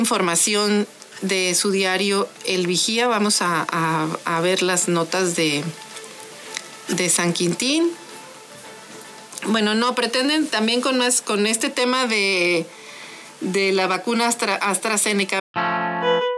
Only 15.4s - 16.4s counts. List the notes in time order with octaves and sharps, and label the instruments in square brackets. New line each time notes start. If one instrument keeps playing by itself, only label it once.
[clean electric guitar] F3 A3 C#4
[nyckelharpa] B4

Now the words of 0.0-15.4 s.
información de su diario El Vigía, vamos a, ver las notas de, de San Quintín bueno, no, pretenden también con, con este tema de, la vacuna AstraZeneca.